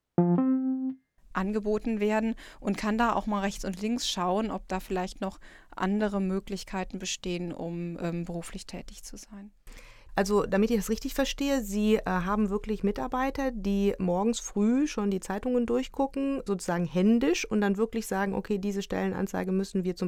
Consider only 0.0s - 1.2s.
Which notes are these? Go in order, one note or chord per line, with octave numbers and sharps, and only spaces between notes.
F3
C4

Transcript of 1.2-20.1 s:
angeboten werden und kann da auch mal rechts und links schauen, ob da vielleicht noch andere Möglichkeiten bestehen, um ähm, beruflich tätig zu sein. Also, damit ich das richtig verstehe, Sie äh, haben wirklich Mitarbeiter, die morgens früh schon die Zeitungen durchgucken, sozusagen händisch und dann wirklich sagen, okay, diese Stellenanzeige müssen wir zum